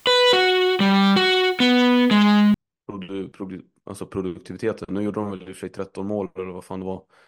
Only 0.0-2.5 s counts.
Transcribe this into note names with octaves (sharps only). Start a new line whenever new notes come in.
B4
F#4
G3
F#4
B3
G#3